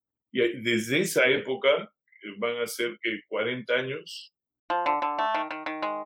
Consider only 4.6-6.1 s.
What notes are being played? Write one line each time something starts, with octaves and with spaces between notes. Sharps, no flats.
F3
D3
D3
A3
D#3
D#3
D#3
G#3